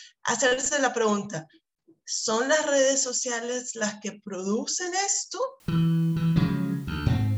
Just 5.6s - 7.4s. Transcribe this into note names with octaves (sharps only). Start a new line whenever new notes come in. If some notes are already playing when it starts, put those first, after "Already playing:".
E3
E3
C#3 F3 F#3 G#3
D2
G#2 C4